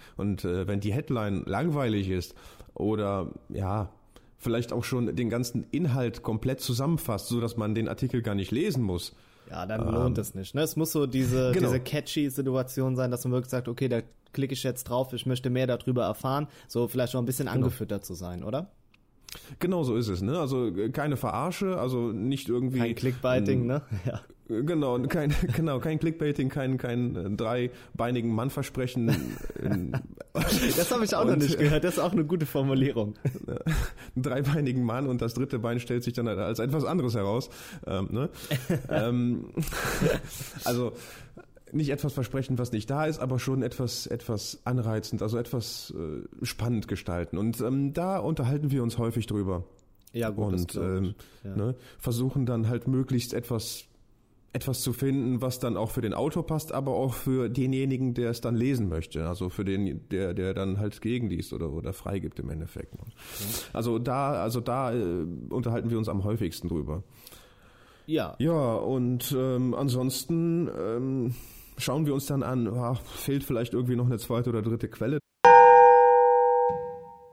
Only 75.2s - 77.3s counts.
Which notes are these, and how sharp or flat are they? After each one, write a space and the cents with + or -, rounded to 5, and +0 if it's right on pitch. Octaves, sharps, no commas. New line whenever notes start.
B4 -15 G5 +45 A#5 -20